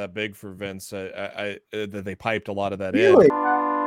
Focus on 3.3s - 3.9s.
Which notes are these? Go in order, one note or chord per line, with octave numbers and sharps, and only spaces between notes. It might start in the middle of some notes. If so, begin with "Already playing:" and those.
Already playing: B3 D4 F4
F#5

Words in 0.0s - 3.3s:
that big for Vince. I, I, I uh, that they piped a lot of that really?